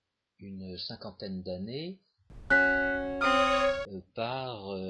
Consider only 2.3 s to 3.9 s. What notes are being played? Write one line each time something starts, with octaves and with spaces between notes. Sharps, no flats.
C#4 F#4 F#6 B6
C4 C#5 D#6 F6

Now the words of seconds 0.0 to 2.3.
une cinquantaine d'années